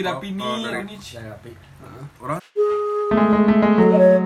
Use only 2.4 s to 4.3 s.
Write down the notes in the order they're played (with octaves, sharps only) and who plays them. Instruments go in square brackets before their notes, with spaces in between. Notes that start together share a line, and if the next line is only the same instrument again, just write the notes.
[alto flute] G#4
[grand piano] A3
G#3
G#3
A3
G#3
[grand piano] F#3 [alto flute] A4
[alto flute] D#5
C#5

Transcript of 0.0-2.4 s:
rapi Oh, nih oh, ya tapi orang